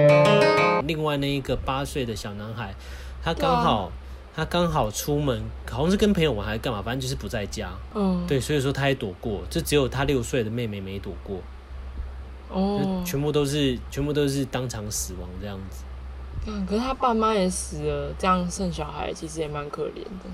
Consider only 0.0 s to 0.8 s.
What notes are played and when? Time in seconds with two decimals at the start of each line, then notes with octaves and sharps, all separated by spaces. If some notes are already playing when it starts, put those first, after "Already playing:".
Already playing: D3
0.09 F3
0.25 G#3
0.41 D#4
0.57 F3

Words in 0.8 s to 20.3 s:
另外那一个八岁的小男孩，他刚好、他刚好出门，好像是跟朋友玩还是干嘛，反正就是不在家。嗯，，对，所以说他也躲过，就只有他六岁的妹妹没躲过，哦，全部都是全部都是当场死亡这样子。嗯可是他爸妈也死了，这样生小孩其实也蛮可怜的。